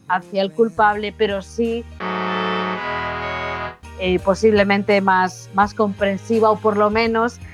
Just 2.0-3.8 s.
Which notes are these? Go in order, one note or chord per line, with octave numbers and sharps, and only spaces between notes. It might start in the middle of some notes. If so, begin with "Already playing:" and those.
Already playing: G#2 F#3 A3
A4
E2 B2 G#3 B4
C#5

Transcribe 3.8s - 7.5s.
eh, posiblemente más, más comprensiva o por lo menos